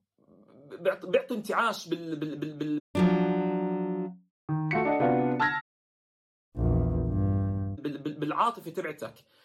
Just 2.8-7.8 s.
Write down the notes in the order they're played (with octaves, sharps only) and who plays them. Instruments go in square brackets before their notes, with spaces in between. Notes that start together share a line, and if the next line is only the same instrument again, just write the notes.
[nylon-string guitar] F3 F#3 D4
[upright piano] D#3
A3 F4 F#4 C#7
D4 A4 D#5 F#5
C3 B3 D4 F4 F#4
A5 E6 F6 G#6 A#6
[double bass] A#1 E2
G2